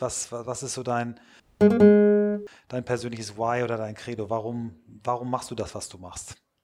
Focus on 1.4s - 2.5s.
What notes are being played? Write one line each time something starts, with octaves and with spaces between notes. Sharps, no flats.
G#3
A#3
G#3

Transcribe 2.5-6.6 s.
dein persönliches Why oder dein Credo? Warum, warum machst du das, was du machst?